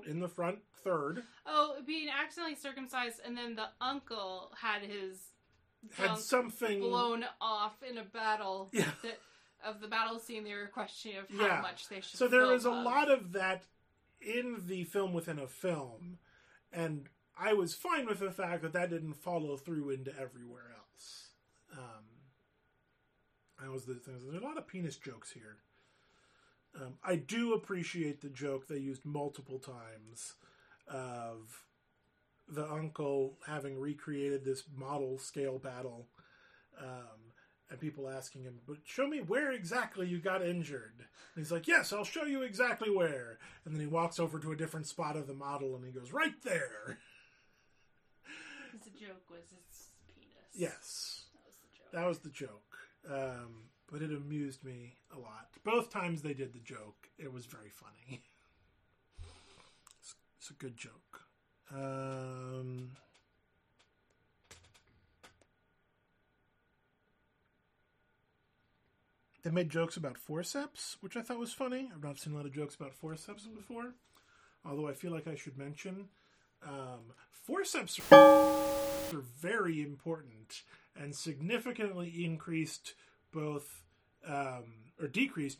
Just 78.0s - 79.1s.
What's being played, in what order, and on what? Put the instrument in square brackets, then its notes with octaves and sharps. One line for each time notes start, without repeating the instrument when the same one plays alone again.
[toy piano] D#4 C#5 G#5 D6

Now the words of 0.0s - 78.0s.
in the front third. Oh, being accidentally circumcised, and then the uncle had his Had something blown off in a battle. Yeah. That, of the battle scene, they were questioning of how Yeah. much they should. So there is a of. lot of that in the film within a film, and I was fine with the fact that that didn't follow through into everywhere else. Um, that was the thing. There's a lot of penis jokes here. Um, I do appreciate the joke they used multiple times of the uncle having recreated this model scale battle. Um, and people asking him, but show me where exactly you got injured. And he's like, yes, I'll show you exactly where. And then he walks over to a different spot of the model and he goes, right there. The joke was its penis. Yes, that was the joke. that was the joke. Um, but it amused me a lot. Both times they did the joke, it was very funny. It's, it's a good joke. Um, they made jokes about forceps, which I thought was funny. I've not seen a lot of jokes about forceps before. Although I feel like I should mention um, forceps